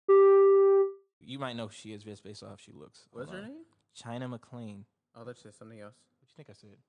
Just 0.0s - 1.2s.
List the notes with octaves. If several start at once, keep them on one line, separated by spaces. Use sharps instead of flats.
G4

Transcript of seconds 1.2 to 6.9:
You might know who she is just based off how she looks. What's her on. name? China McClain. Oh, let's say something else. What do you think I said?